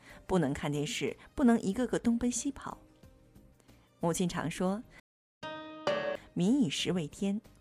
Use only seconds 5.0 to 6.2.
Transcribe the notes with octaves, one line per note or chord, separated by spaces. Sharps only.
D#4
F#3 A3 D5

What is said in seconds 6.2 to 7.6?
：“民以食为天。”